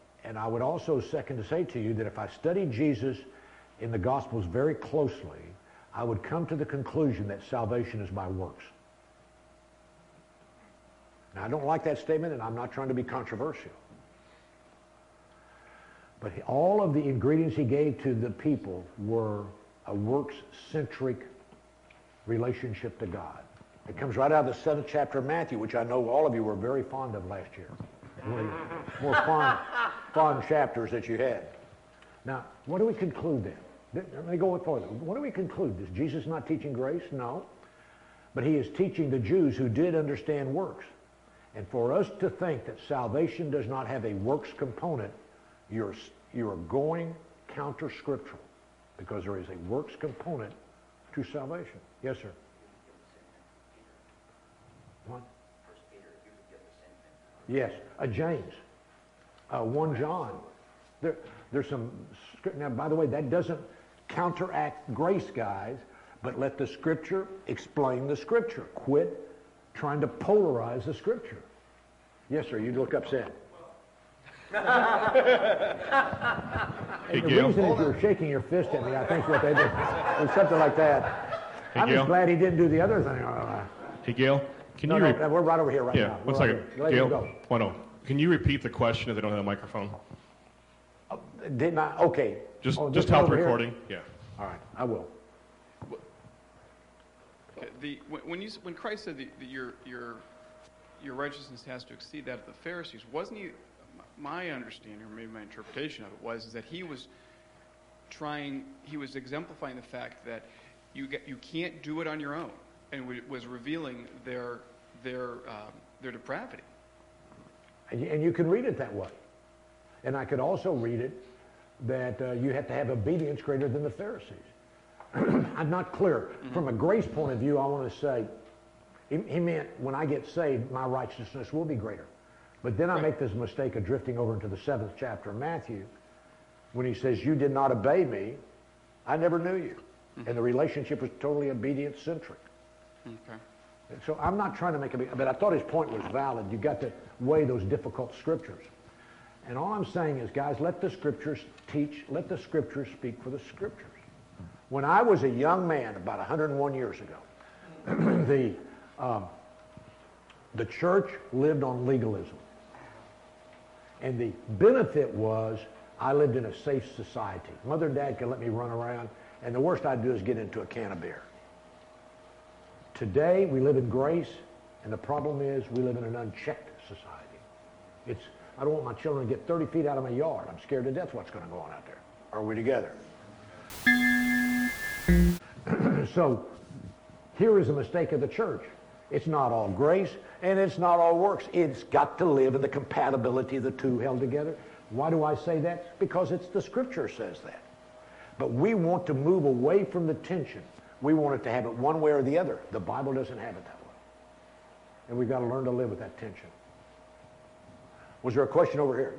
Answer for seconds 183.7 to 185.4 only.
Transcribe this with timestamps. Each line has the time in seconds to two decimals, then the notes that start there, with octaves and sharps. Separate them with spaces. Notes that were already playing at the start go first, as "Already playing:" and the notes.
183.87 B3 G#6 A6 C7
185.08 B1 F3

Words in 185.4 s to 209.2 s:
so, here is a mistake of the church. It's not all grace, and it's not all works. It's got to live in the compatibility of the two held together. Why do I say that? Because it's the scripture says that. But we want to move away from the tension. We want it to have it one way or the other. The Bible doesn't have it that way. And we've got to learn to live with that tension. Was there a question over here?